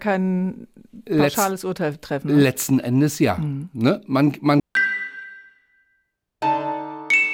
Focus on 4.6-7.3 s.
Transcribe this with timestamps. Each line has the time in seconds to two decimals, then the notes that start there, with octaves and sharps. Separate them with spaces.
4.75 G6 B6
6.42 D3 D#4 A5
7.10 C#7 E7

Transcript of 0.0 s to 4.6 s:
kein pauschales Letz, Urteil treffen. Ne? Letzten Endes ja. Mhm. Ne? Man, man